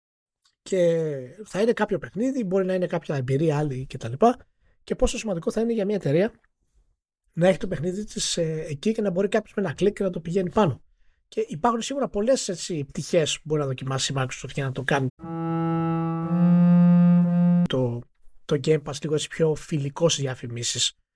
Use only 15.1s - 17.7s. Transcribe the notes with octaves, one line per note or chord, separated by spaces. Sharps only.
E3
F3
F3